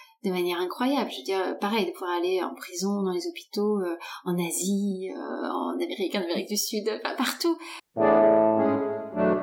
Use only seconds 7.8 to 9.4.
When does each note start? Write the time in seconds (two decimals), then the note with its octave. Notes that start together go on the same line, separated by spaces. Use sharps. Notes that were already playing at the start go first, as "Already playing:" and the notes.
7.97 A2 E3 B3 D4 G#4 D5
8.55 G#2 G#3 C#4 G#4
9.13 E2 B2 F#3 A3 D4